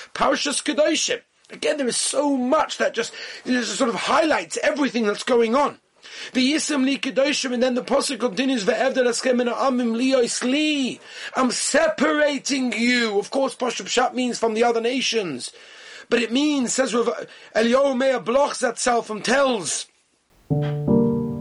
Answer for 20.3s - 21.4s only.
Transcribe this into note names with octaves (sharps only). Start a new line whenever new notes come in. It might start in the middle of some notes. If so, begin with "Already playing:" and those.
D3
G3 A#3 D4